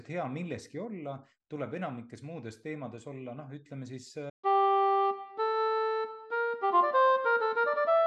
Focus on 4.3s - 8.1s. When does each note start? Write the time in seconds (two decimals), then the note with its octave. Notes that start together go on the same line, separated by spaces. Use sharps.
4.45 G4
5.38 A4
6.31 A#4
6.62 G4
6.73 F4
6.83 D5
6.94 C5
7.25 A#4
7.41 A4
7.56 A#4
7.67 D5
7.77 D5
7.87 E5